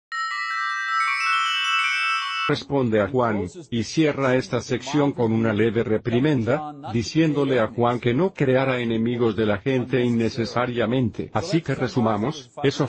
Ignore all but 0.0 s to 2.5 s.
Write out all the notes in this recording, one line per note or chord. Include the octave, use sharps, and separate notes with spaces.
E6 A#6
D6 B6
G6
G6
E6
C#7
C#6 D7
E7
F#6
G7
G6 F#7
E6 E7
C#7
G6 D7
E6
C#6